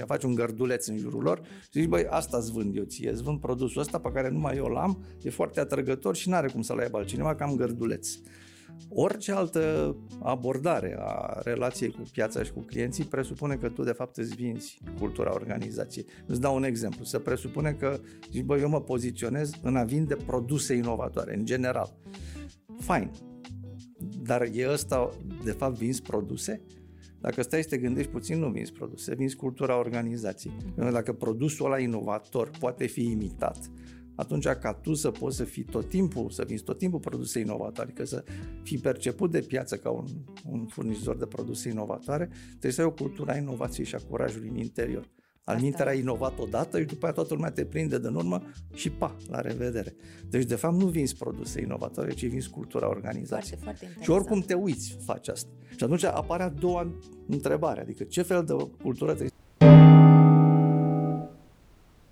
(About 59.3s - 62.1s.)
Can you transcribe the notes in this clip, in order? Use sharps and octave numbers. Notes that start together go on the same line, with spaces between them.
D#3 B3 C4 D4 G#4 D5